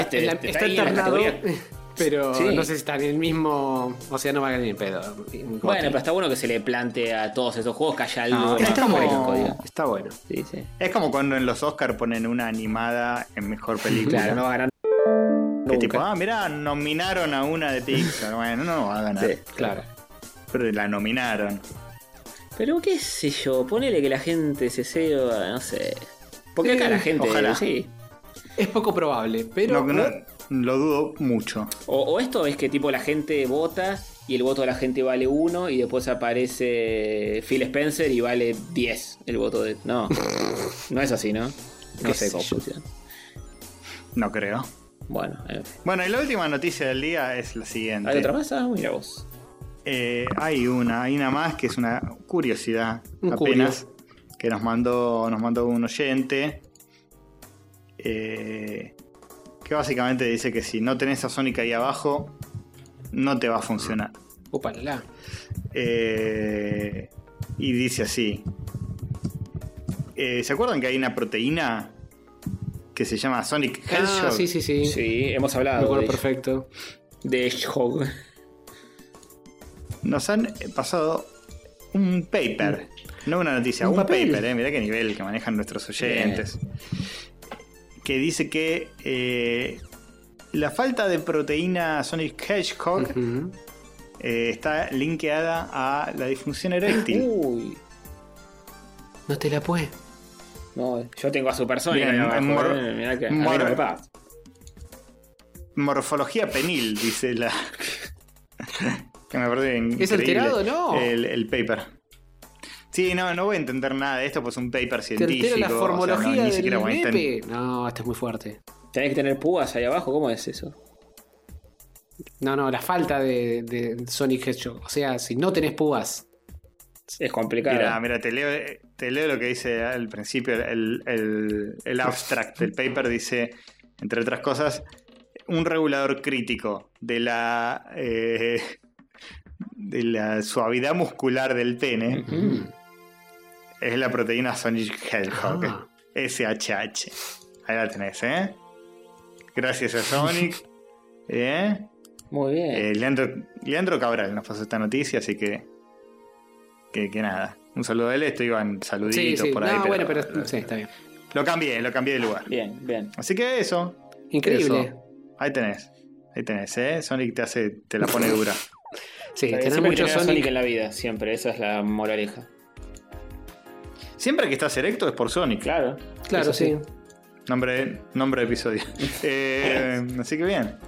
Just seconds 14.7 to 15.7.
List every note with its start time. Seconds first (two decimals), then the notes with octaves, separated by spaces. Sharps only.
14.84 A4
14.91 C5
14.99 D5
15.06 A3 E5
15.29 D4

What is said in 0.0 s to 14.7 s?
este- en la- este está está ahí en la alternado. categoría. Pero Sí. no sé si está en el mismo. O sea, no va a ganar ni pedo. Bueno, pero está bueno que se le plante a todos estos juegos que haya algo No, más está bueno. Sí, sí. Es como cuando en los Oscar ponen una animada en mejor película. Claro, no va a ganar